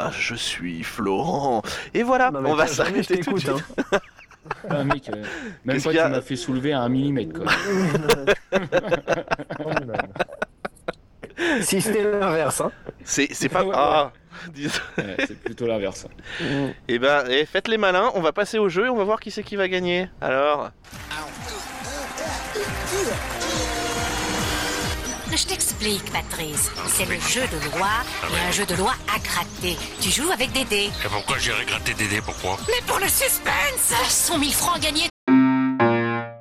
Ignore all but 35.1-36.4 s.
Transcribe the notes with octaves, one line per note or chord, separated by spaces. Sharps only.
C3
A#2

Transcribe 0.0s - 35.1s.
Je suis Florent. Et voilà, Non, on va s'arrêter tout de t'écoute, suite. hein. Ah, mec, euh, même a tu m'as fait soulever à un millimètre quoi. si c'était l'inverse. Hein. C'est pas. Ouais, ouais. Ah, Ouais, c'est plutôt l'inverse. Eh ben, eh, faites les malins, on va passer au jeu et on va voir qui c'est qui va gagner. Alors, Je t'explique, Patrice. C'est le jeu de loi et un jeu de loi à gratter. Tu joues avec des dés. Et pourquoi j'irai gratter des dés Pourquoi Mais pour le suspense 100 000 francs gagnés,